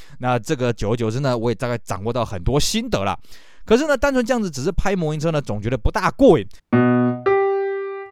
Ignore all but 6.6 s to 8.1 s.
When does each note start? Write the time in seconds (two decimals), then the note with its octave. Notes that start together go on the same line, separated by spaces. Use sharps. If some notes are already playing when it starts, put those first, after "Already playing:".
6.73 B2
7.26 G4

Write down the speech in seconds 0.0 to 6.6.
那这个久而久之呢，我也大概掌握到很多心得了。可是呢，单纯这样子只是拍模型车呢，总觉得不大过瘾。